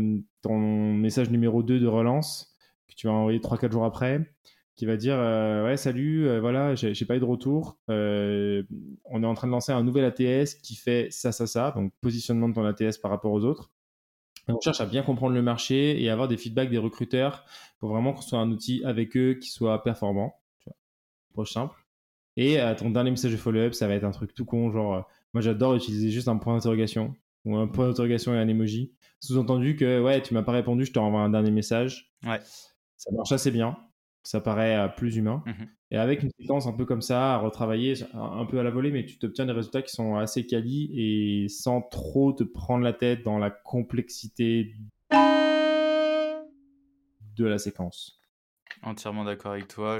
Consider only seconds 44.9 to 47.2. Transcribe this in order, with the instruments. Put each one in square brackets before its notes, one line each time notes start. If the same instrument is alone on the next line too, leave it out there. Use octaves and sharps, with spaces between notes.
[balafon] C#4 G#5 B5 [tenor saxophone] D#4